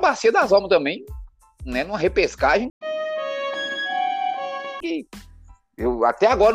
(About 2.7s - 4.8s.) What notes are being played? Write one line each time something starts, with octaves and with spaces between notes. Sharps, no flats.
D#5
C#5
G#6
F#5 G5
C#5